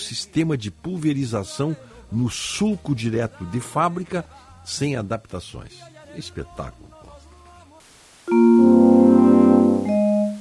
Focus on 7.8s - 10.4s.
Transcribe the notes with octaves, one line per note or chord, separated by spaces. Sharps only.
A#3 F4
G2 C4
G#3 D#5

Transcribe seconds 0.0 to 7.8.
sistema de pulverização no sulco direto de fábrica sem adaptações. Espetáculo.